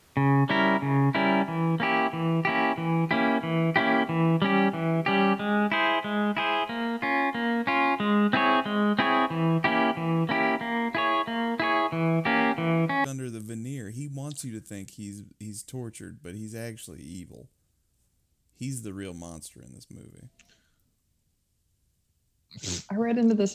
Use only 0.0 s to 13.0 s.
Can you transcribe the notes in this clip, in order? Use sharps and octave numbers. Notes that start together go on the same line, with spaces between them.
C#3
G3 C#4 E4 A#4
C#3
G3 C#4 E4 A#4
E3
A#3 C#4 E4 G4
E3
A#3 C#4 E4 G4
E3
A#3 C#4 E4 G4
E3
A#3 C#4 E4 G4
E3
G3 C#4 G4
E3
G3 C#4 G4
G#3
E4 G#4 C5
G#3
E4 G#4 C5
A#3
C#4 F4
A#3
C#4 F4
G#3
C4 E4 G#4 C#5
G#3
C4 E4 G#4 C#5
E3
A#3 C#4 E4 G4
E3
A#3 C#4 E4 G4
A#3
E4 G#4 C#5
A#3
E4 G#4 C#5
E3
A#3 C#4 G4
E3
C#4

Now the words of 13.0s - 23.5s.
under the veneer. He wants you to think he's he's tortured, but he's actually evil. He's the real monster in this movie. I read into this